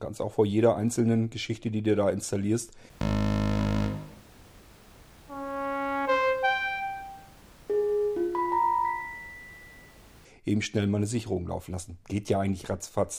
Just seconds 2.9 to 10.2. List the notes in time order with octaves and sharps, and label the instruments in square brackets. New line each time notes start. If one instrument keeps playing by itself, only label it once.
[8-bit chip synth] G#1
[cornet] C#4
C5
G5
[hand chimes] G#4
F4
B5
A#5
B6